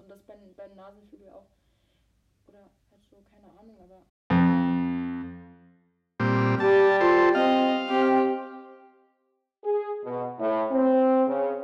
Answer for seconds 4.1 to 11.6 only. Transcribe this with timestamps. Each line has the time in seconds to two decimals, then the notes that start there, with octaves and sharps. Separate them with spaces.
4.30 F2
6.20 A#2 G3 C4
6.60 G3 G4 A5
7.00 F4 A4 C5
7.35 C4 D#5 F5
7.89 C4 G4
9.64 G#4
10.04 B2
10.39 A2
10.71 C4
11.27 C#3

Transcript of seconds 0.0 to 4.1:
Und das beim, beim Nasenflügel auch. Oder halt so, keine Ahnung, aber.